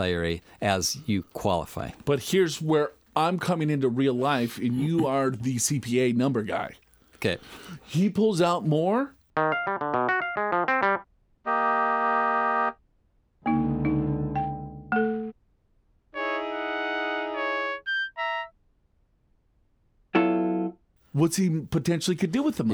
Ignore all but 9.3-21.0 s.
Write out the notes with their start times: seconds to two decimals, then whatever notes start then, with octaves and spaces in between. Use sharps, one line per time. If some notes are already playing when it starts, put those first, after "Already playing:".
9.37 D#3
9.52 F5
9.67 G3
9.81 D3
9.94 B2
10.09 F#4
10.22 F5
10.37 G#3
10.52 F3
10.68 C4
10.83 G3
11.46 A#3 G4 D#5
13.46 C#2 D3 A#3 D#4
13.85 D#4
14.36 G5
14.92 A3 A4
16.15 D#4 E4 G#4 C#5
16.53 F#5
17.35 C#5
17.87 G6
18.18 E5 A#5
20.15 F#3 B3 E4 F4 A4